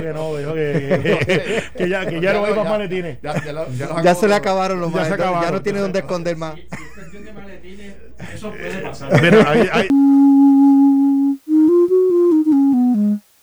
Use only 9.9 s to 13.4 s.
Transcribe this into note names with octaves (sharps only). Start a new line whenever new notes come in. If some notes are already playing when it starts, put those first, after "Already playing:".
Already playing: C#4
D#4
F4
F#4
F4
D#4
D#4
C#4
B3
G#3